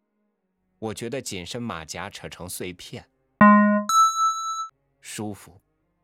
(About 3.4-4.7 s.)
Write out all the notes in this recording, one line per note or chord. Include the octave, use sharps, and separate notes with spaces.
G#3
E6